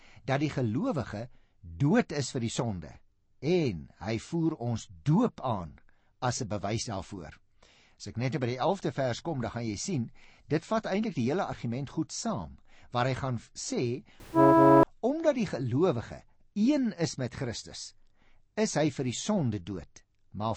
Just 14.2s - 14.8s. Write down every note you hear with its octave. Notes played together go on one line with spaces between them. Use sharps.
C#3 E4
C#3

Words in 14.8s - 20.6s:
omdat die gelowige een is met Christus, is hy vir die sonde dood, maar